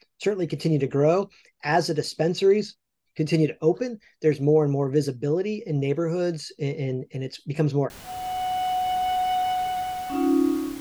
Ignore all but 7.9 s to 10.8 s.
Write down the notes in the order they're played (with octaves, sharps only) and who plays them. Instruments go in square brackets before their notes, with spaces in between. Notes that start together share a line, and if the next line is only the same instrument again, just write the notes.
[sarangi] F#5
[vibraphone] C#4 D#4 F4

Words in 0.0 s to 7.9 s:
certainly continue to grow. As the dispensaries continue to open there's more and more visibility in neighborhoods and, and it becomes more